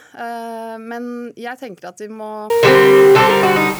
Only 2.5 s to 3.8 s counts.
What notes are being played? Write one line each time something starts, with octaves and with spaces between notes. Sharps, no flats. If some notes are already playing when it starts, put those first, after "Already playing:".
Already playing: A#4
D3 G3 C4
D3 G3 C4 A4
A#4
F#4
D#4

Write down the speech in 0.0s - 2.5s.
Uh, Men jeg tenker at vi må,